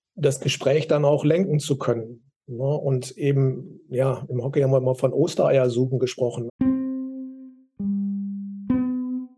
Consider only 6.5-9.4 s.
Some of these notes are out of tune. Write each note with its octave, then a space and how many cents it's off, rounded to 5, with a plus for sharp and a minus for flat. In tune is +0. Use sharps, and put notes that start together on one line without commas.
C4 +5
G3 +25
B3 +35